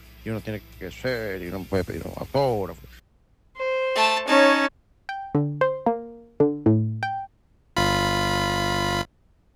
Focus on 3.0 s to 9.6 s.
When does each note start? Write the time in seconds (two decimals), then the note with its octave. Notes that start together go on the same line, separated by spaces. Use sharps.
3.57 C5
3.95 A3 A5
4.27 C#4 D#4 C#5 A5
5.09 G5
5.35 D3
5.61 C5
5.86 A#3
6.40 D3
6.66 A2
7.03 G5
7.77 G1 F4 B5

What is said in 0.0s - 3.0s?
y uno tiene que ser, y uno no puede pedir un autógrafo.